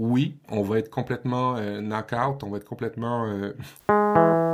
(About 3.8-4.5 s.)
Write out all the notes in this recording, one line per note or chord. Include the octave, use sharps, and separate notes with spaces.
G#3
E3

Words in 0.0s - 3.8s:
Oui, on va être complètement euh, knock-out, on va être complètement euh,